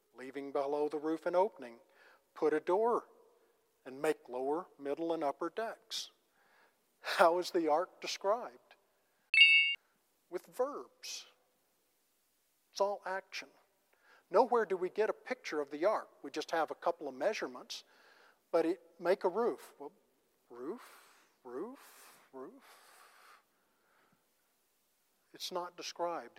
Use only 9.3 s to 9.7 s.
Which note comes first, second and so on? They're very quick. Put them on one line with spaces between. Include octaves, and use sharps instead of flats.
E7 C#7 F7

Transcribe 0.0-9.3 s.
leaving below the roof an opening, put a door, and make lower, middle, and upper decks. How is the ark described?